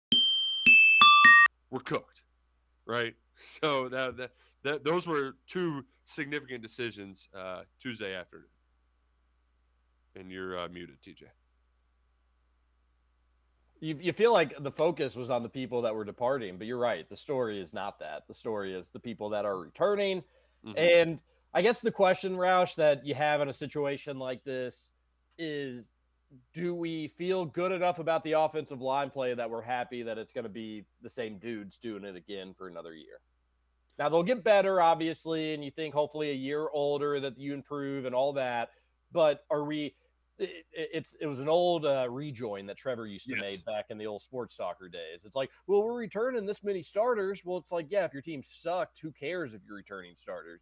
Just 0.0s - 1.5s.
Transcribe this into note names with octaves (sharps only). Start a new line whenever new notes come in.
G7
E7
D6
A#6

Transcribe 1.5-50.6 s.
we're cooked, right? So that that, that those were two significant decisions uh, Tuesday afternoon. And you're uh, muted, TJ. You, you feel like the focus was on the people that were departing, but you're right. The story is not that. The story is the people that are returning. Mm-hmm. And I guess the question, Roush, that you have in a situation like this is do we feel good enough about the offensive line play that we're happy that it's going to be the same dudes doing it again for another year? Now they'll get better, obviously, and you think hopefully a year older that you improve and all that. But are we? It, it's it was an old uh, rejoin that Trevor used to yes. make back in the old sports soccer days. It's like, well, we're returning this many starters. Well, it's like, yeah, if your team sucked, who cares if you're returning starters?